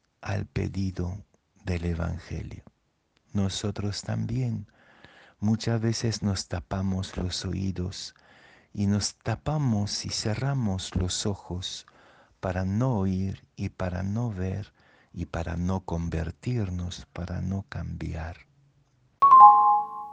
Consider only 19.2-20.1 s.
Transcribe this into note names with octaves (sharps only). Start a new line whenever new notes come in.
C#6
C6
G#5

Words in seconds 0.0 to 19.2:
al pedido del Evangelio. Nosotros también muchas veces nos tapamos los oídos y nos tapamos y cerramos los ojos para no oír y para no ver y para no convertirnos, para no cambiar.